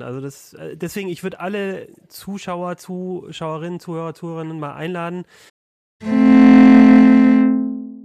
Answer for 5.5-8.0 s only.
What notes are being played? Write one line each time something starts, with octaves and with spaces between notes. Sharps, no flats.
A3 C4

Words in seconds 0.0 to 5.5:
Also das, äh, deswegen, ich würde alle Zuschauer, Zuschauerinnen, Zuhörer, Zuhörerinnen mal einladen,